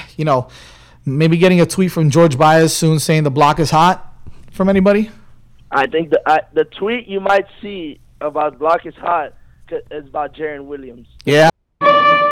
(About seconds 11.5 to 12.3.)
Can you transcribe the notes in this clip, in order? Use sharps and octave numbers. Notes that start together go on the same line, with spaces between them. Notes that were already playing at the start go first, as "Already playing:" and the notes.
D5